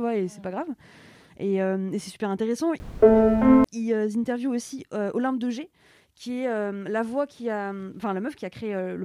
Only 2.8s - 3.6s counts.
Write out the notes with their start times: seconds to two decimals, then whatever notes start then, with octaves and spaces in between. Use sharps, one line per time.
3.02 A3
3.41 C4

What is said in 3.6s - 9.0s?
Ils euh, interviewent aussi euh, Olympe de G, qui est euh, la voix qui a, enfin, la meuf qui a créé euh, le